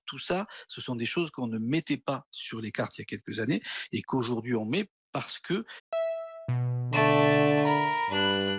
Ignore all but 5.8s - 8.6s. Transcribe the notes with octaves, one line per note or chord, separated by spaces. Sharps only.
E5
B2
D3 A3 D5
A#4 B5
G2 D4 F#6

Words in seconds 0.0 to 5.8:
Tout ça, ce sont des choses qu'on ne mettait pas sur les cartes il y a quelques années et qu'aujourd'hui on met parce que